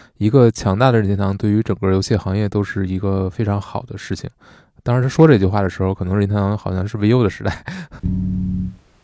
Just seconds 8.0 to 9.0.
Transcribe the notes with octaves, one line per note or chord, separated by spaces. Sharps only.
D1 F#2